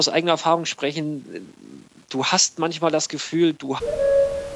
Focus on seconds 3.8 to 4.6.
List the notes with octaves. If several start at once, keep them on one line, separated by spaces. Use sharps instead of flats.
A#4
D5
D#5
C#5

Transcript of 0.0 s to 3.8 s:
aus eigener Erfahrung sprechen, du hast manchmal das Gefühl, du